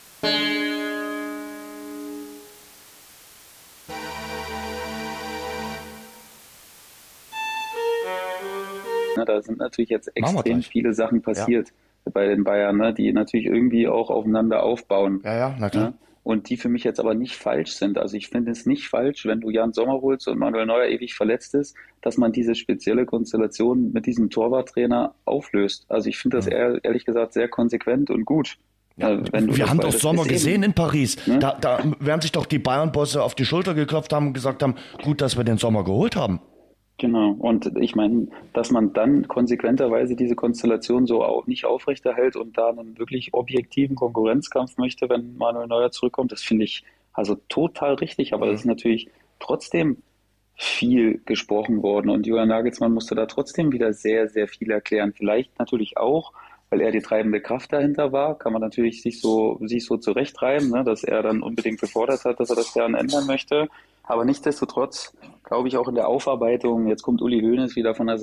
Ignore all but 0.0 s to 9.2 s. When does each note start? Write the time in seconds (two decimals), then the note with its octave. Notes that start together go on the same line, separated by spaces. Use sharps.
0.23 G#3 D4
3.88 D#2 A3 B4 G5 A#5 D7
7.33 A5
7.73 A#4
8.04 F#3
8.41 G3
8.86 A#4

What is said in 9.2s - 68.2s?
Ne? Da sind natürlich jetzt extrem viele Sachen passiert ja. bei den Bayern, ne? die natürlich irgendwie auch aufeinander aufbauen. Ja, ja, na klar. Ne? Und die für mich jetzt aber nicht falsch sind. Also ich finde es nicht falsch, wenn du Jan Sommer holst und Manuel Neuer ewig verletzt ist, dass man diese spezielle Konstellation mit diesem Torwarttrainer auflöst. Also ich finde das eher, ehrlich gesagt sehr konsequent und gut. Ja, äh, wir haben doch Sommer gesehen in Paris. Ne? Da, da werden sich doch die Bayern-Bosse auf die Schulter geklopft haben und gesagt haben, gut, dass wir den Sommer geholt haben. Genau. Und ich meine, dass man dann konsequenterweise diese Konstellation so auch nicht aufrechterhält und da einen wirklich objektiven Konkurrenzkampf möchte, wenn Manuel Neuer zurückkommt, das finde ich also total richtig. Aber das ist natürlich trotzdem viel gesprochen worden und Julian Nagelsmann musste da trotzdem wieder sehr, sehr viel erklären. Vielleicht natürlich auch, weil er die treibende Kraft dahinter war, kann man natürlich sich so, sich so zurechtreiben, ne, dass er dann unbedingt gefordert hat, dass er das gerne ändern möchte. Aber nichtsdestotrotz glaube ich auch in der Aufarbeitung, jetzt kommt Uli Hoeneß wieder von der